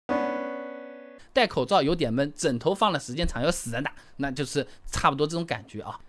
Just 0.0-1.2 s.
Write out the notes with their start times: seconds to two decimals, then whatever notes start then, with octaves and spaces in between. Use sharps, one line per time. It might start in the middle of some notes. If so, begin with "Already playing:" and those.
0.09 B3 C#4 D4